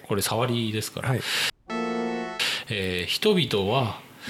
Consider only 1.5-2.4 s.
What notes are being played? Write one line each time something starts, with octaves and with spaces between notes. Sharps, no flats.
F3 A3 A#3 F#4 A4 E5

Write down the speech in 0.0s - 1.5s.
これ触りですから、はい。